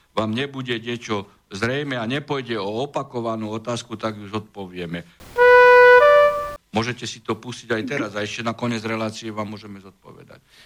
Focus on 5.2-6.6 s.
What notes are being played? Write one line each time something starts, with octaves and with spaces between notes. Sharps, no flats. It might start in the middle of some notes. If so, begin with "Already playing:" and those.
B4
D5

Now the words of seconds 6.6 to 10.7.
Môžete si to pustiť aj teraz a ešte na koniec relácie vám môžeme zodpovedať.